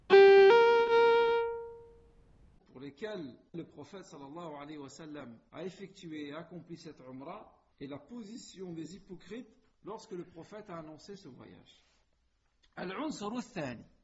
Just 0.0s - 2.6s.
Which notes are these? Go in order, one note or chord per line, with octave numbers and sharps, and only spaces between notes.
G4
A#4
A#4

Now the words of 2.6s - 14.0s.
pour lesquelles le prophète sallallahu alayhi wa sallam a effectué et accompli cette umrah et la position des hypocrites lorsque le prophète a annoncé ce voyage. العنصر الثاني